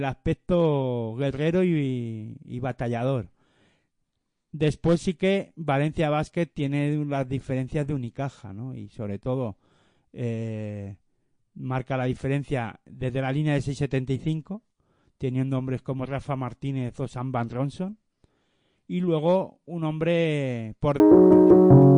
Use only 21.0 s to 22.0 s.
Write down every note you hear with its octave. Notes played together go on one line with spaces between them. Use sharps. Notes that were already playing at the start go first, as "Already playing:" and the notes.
Already playing: D#4 G#4
F#3
D#4
F#3
C#3